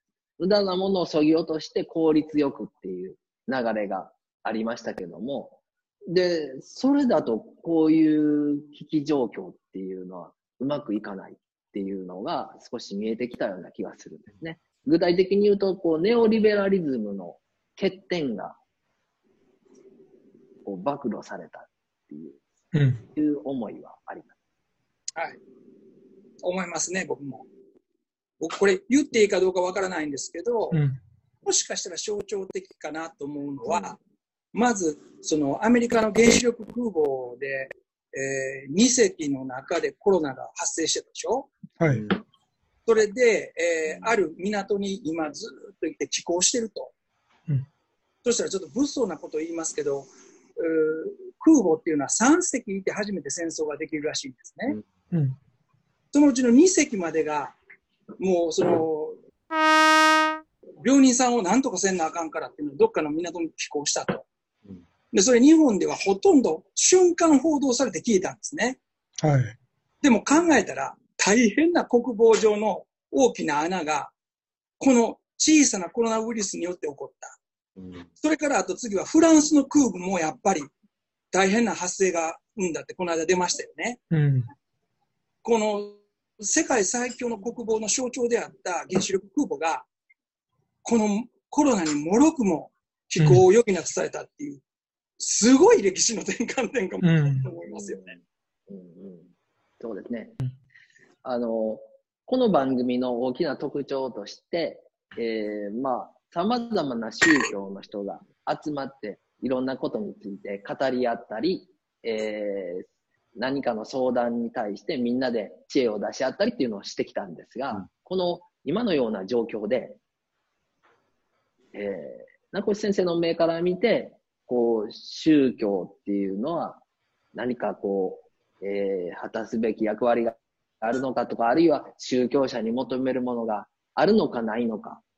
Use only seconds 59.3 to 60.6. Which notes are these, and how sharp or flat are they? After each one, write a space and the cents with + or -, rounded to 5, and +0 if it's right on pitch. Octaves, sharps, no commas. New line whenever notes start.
D#4 +10